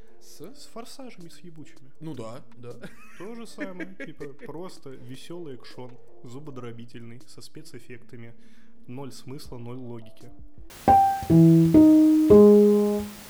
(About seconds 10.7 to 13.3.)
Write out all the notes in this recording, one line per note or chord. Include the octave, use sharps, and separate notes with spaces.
G5
E3
D#4
G#3